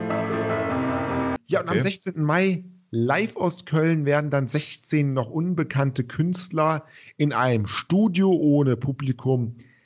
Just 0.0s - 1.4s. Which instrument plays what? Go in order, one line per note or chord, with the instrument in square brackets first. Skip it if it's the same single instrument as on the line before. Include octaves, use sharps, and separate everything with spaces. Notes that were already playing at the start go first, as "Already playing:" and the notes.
Already playing: [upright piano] A2 F3 A3
A1 E5
A2 F3 A3
F#1 E5
F2 C3
F#1
F2 C3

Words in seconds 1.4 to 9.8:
Ja, und okay. am 16. Mai live aus Köln werden dann 16 noch unbekannte Künstler in einem Studio ohne Publikum